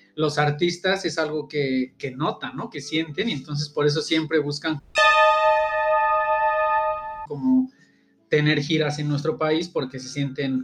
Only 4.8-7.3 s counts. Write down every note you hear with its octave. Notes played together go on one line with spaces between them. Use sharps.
D#5 A5 D#6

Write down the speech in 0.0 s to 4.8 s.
los artistas es algo que, que notan, ¿no? Que sienten y entonces por eso siempre buscan